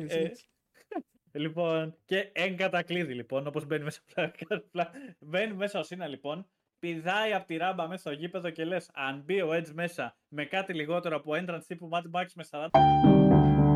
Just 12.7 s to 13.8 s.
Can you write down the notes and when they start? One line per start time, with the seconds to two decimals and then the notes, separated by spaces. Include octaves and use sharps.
12.74 D2 G5
13.03 C3 D#3 G3
13.31 D2
13.58 D3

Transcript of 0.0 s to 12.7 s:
Ε, συνέχισε. Λοιπόν, και εν κατακλείδη, λοιπόν, όπως μπαίνει μέσα. πλα- μπαίνει μέσα ο Σίνα, λοιπόν, πηδάει από τη ράμπα μέσα στο γήπεδο και λες: Αν μπει ο Edge μέσα με κάτι λιγότερο από entrance τύπου Mad Max με 40